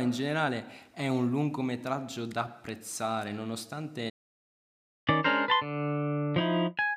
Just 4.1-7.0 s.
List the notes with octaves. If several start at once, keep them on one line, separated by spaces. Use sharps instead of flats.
D#3 C#4 D5
G#3 C#4 D4 A#4 C5
B4 A5 C6
D3
F3 D#4 E4
G#5